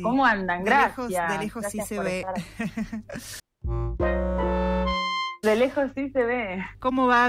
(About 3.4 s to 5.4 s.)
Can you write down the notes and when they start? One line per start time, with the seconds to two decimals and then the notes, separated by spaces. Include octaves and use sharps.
3.64 A1 A#2
4.00 B1 F#3 F4 C5 D#5
4.38 F4 A4 B4 B5
4.86 C6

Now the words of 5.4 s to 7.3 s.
De lejos sí se ve. ¿Cómo va?